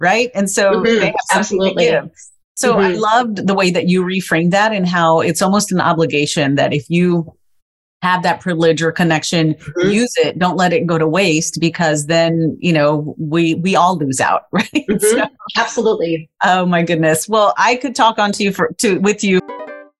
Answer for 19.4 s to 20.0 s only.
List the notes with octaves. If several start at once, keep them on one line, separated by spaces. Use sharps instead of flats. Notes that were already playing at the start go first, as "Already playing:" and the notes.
Already playing: D4 G4
B4 C#5
D#5
C5 D5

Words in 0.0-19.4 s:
Right. And so mm-hmm. they have Absolutely. to give. So mm-hmm. I loved the way that you reframed that and how it's almost an obligation that if you have that privilege or connection mm-hmm. use it don't let it go to waste because then you know we we all lose out right mm-hmm. so, absolutely oh my goodness well i could talk on to you for to with you